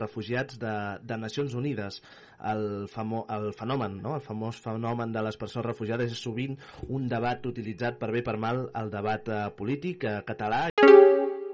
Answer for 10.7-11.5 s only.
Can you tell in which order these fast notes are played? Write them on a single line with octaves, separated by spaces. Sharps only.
G#4 C#4 G4